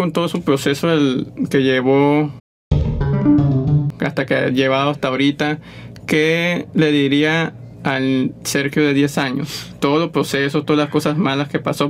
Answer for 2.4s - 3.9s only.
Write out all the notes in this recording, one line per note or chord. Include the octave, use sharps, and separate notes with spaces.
D2
D#1
C#3
G3
D4
C#3
C3
D3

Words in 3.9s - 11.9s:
hasta que ha llevado hasta ahorita, ¿qué le diría al Sergio de 10 años? Todos los procesos, todas las cosas malas que pasó,